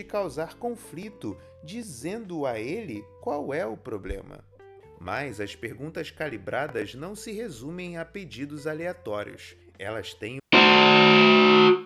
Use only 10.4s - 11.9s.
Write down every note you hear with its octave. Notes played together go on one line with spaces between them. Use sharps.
F#4 C5